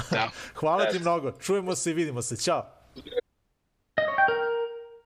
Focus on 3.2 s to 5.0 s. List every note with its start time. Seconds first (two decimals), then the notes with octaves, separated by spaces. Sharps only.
3.98 D#5
4.08 C#5
4.18 G5
4.28 A#4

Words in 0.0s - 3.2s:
Da. Hvala ti mnogo. Čujemo se i vidimo se. Ćao.